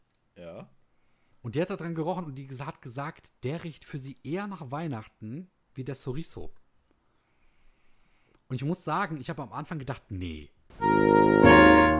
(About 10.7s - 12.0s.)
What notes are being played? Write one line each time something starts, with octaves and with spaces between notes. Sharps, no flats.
G#1 A#4
D#2 F4 C#5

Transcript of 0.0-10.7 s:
Ja. Und die hat da dran gerochen und die hat gesagt, der riecht für sie eher nach Weihnachten wie der Soriso. Und ich muss sagen, ich habe am Anfang gedacht, nee,